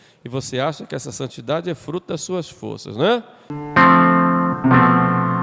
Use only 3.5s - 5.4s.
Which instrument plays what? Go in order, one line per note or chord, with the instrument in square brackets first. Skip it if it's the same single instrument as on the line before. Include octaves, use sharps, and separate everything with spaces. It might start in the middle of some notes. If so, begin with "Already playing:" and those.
Already playing: [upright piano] D3
[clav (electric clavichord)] F3 A3 C4
[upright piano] C3
[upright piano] B2 [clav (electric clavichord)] F3 A3 C4